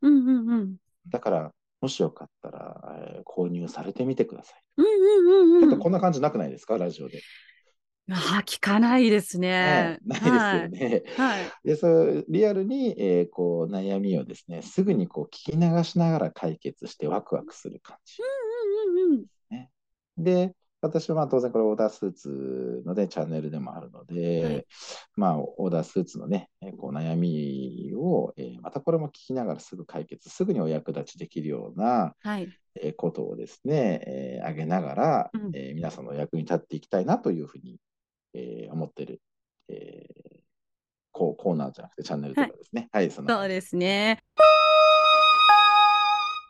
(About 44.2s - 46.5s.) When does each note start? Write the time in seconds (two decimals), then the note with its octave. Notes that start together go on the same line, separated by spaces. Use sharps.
44.40 D#5 D#6 E6
45.49 G#5